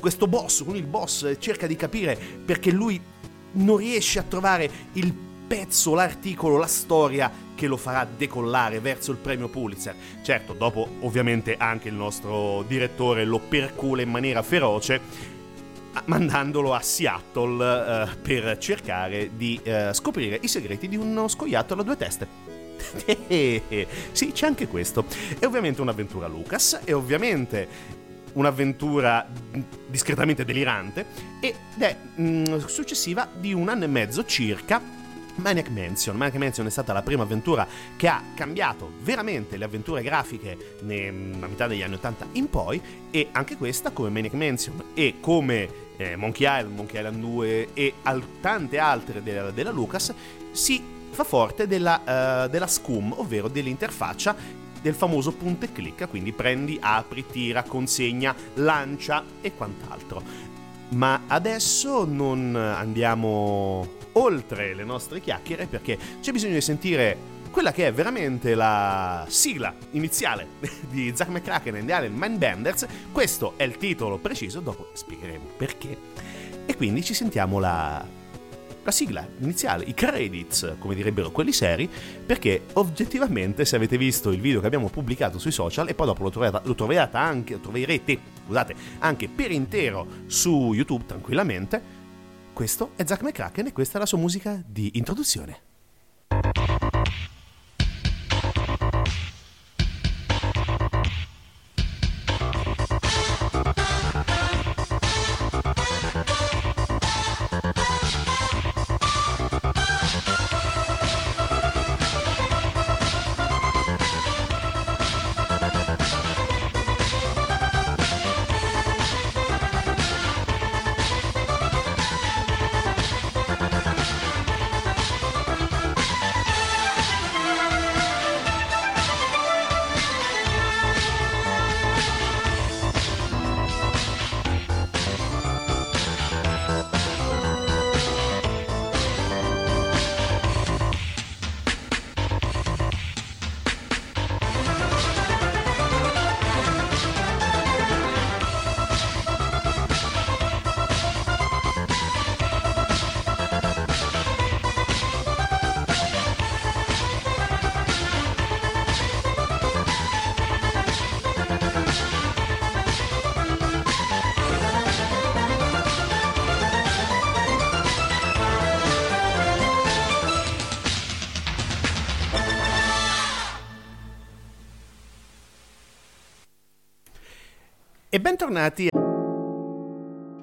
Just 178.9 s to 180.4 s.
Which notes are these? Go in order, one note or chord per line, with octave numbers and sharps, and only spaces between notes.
E3 F3 A3 C#4 G4 D#5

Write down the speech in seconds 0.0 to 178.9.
questo boss, con il boss, cerca di capire perché lui non riesce a trovare il pezzo, l'articolo, la storia che lo farà decollare verso il premio Pulitzer. Certo, dopo ovviamente anche il nostro direttore lo percula in maniera feroce mandandolo a Seattle uh, per cercare di uh, scoprire i segreti di uno scoiattolo a due teste. sì, c'è anche questo. È ovviamente un'avventura Lucas, è ovviamente un'avventura discretamente delirante ed è mh, mm, successiva di un anno e mezzo circa Maniac Mansion. Maniac Mansion è stata la prima avventura che ha cambiato veramente le avventure grafiche nella metà degli anni 80 in poi e anche questa come Maniac Mansion e come eh, Monkey Island, Monkey Island 2 e al- tante altre della, della, Lucas si fa forte della, uh, della SCUM, ovvero dell'interfaccia del famoso punto e clicca, quindi prendi, apri, tira, consegna, lancia e quant'altro. Ma adesso non andiamo oltre le nostre chiacchiere perché c'è bisogno di sentire quella che è veramente la sigla iniziale di Zack McCracken e The Alien Mindbenders. Questo è il titolo preciso, dopo spiegheremo perché. E quindi ci sentiamo la, la sigla iniziale, i credits, come direbbero quelli seri, perché oggettivamente se avete visto il video che abbiamo pubblicato sui social e poi dopo lo, trovate, lo troverete anche, lo troverete, scusate, anche per intero su YouTube tranquillamente, questo è Zack McCracken e questa è la sua musica di introduzione. Bentornati